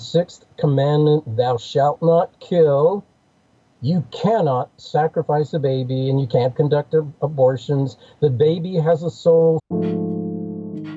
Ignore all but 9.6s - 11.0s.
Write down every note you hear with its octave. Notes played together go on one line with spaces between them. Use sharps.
G#2 F3 A3
D#3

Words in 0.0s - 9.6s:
sixth commandment, thou shalt not kill, you cannot sacrifice a baby and you can't conduct abortions. The baby has a soul